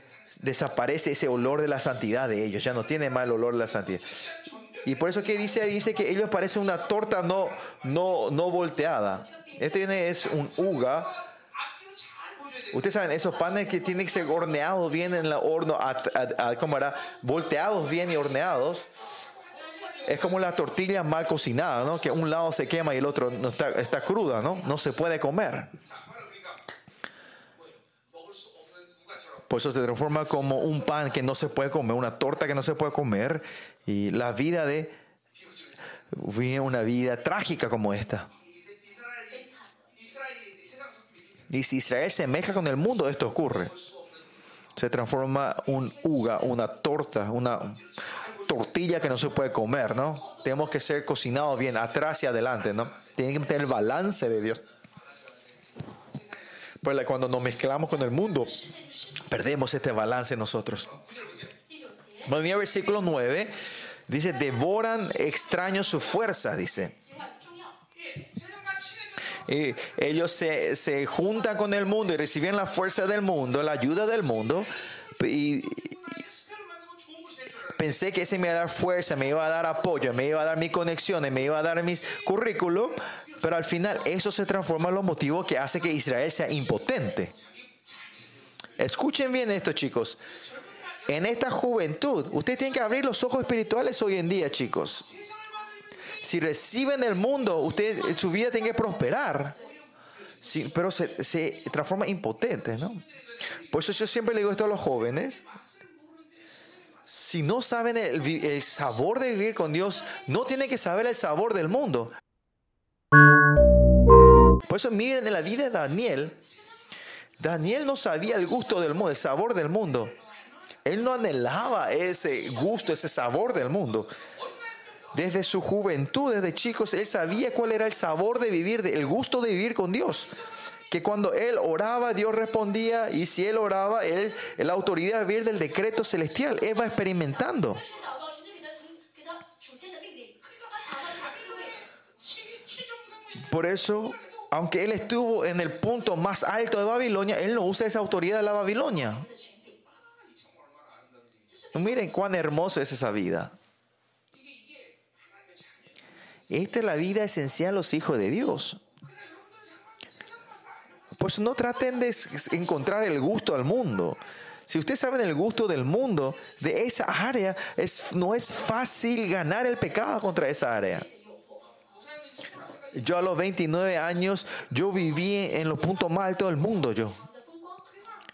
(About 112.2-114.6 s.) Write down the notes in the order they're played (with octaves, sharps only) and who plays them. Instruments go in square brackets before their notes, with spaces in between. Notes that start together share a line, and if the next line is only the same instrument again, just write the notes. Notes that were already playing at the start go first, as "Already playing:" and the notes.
[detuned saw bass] D3 [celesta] C#6 F#6 G#6
[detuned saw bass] B1 [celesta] D5
[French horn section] E4 A#4 [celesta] G4 C6